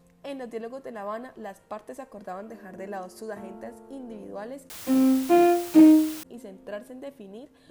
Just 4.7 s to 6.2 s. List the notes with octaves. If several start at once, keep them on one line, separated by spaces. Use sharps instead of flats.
C4
F4
D#4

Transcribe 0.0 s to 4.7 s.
en los diálogos de La Habana, las partes acordaban dejar de lado sus agendas individuales